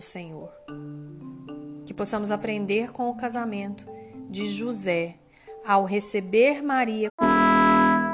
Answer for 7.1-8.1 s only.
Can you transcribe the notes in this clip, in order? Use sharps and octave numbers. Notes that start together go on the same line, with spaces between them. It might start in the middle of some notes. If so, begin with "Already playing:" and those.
E1 E4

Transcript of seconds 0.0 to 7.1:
Senhor. Que possamos aprender com o casamento de José ao receber Maria